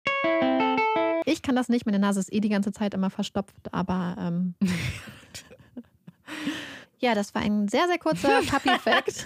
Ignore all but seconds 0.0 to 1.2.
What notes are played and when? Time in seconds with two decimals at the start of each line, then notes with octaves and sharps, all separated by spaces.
0.07 C#5
0.24 E4
0.42 C4
0.60 A4
0.77 A4
0.96 E4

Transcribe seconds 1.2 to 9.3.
Ich kann das nicht, meine Nase ist eh die ganze Zeit immer verstopft, aber ähm, ja, das war ein sehr, sehr kurzer Puppy-Fact.